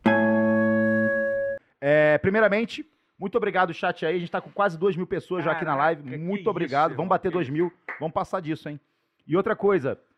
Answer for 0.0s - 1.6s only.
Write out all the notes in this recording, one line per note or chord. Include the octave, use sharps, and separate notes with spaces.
A2 C#5 G#5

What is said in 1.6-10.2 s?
É, primeiramente, muito obrigado, chat aí. A gente tá com quase 2 mil pessoas já aqui na live. Caraca, Muito que obrigado. isso, Vamos bater que 2 mil. Vamos passar disso, hein? E outra coisa.